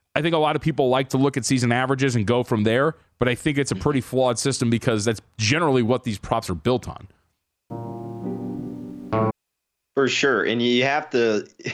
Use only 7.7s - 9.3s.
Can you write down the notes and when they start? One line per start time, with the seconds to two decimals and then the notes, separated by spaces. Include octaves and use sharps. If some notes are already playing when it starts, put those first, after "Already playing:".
Already playing: A#2 D3 G3 A#3 C#4 E4
8.22 F#3 B3 D4 G4
9.13 A2 C#3 F3 G#3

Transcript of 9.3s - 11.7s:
For sure. And you have to